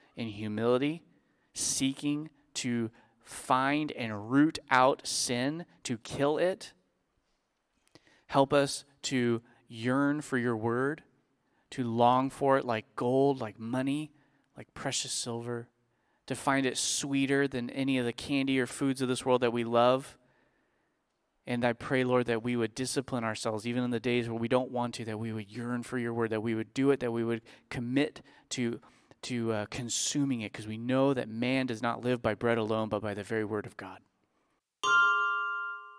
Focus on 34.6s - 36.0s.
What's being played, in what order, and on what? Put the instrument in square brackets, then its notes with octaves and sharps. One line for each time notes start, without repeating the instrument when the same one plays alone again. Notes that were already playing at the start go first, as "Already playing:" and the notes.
[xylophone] G#4 C6 D6 [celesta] F6 F7